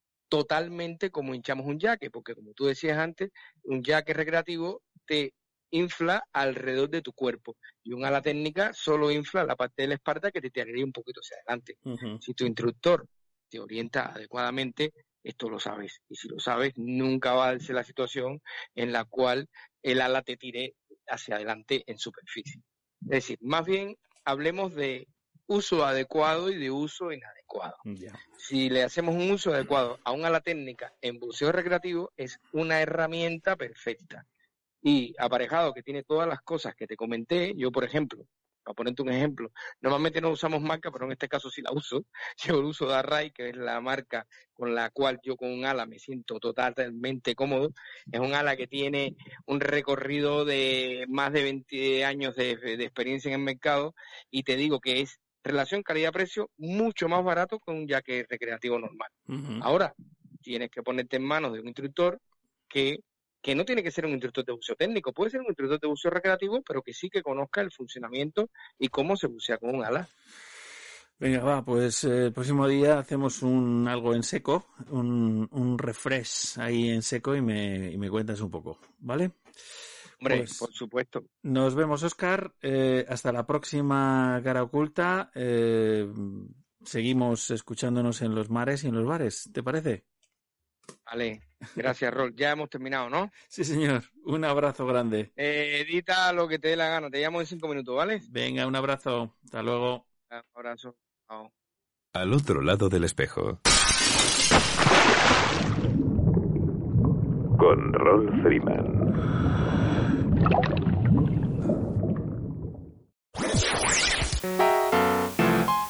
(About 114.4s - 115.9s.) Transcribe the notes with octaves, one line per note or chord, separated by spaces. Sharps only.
F#3
F#4 G#4 D#5 E5 G5 A#5
F#2 B3 A4 F5
C2 E3 F3 A3 C5 E7
G#5 C6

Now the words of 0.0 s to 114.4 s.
totalmente como hinchamos un jaque, porque como tú decías antes, un jaque recreativo te infla alrededor de tu cuerpo y un ala técnica solo infla la parte de la espalda que te tiraría un poquito hacia adelante. Si tu instructor te orienta adecuadamente, esto lo sabes. Y si lo sabes, nunca va a darse la situación en la cual el ala te tire hacia adelante en superficie. Es decir, más bien hablemos de uso adecuado y de uso inadecuado. Si le hacemos un uso adecuado a un ala técnica en buceo recreativo, es una herramienta perfecta. Y aparejado que tiene todas las cosas que te comenté, yo por ejemplo, para ponerte un ejemplo, normalmente no usamos marca, pero en este caso sí la uso. Yo el uso de Array, que es la marca con la cual yo con un ala me siento totalmente cómodo. Es un ala que tiene un recorrido de más de 20 años de, de experiencia en el mercado y te digo que es relación calidad-precio mucho más barato que un jaque recreativo normal. Ahora, tienes que ponerte en manos de un instructor que, que no tiene que ser un instructor de buceo técnico, puede ser un instructor de buceo recreativo, pero que sí que conozca el funcionamiento y cómo se bucea con un ala. Venga, va, pues eh, el próximo día hacemos un algo en seco, un, un refresh ahí en seco y me, y me cuentas un poco, ¿vale? Hombre, pues por supuesto. Nos vemos, Oscar. Eh, hasta la próxima cara oculta. Eh, seguimos escuchándonos en los mares y en los bares. ¿Te parece? Vale, gracias, Rol. Ya hemos terminado, ¿no? Sí, señor. Un abrazo grande. Eh, edita lo que te dé la gana. Te llamo en cinco minutos, ¿vale? Venga, un abrazo. Hasta luego. Un abrazo. Chao. Al otro lado del espejo. Con Rol Freeman.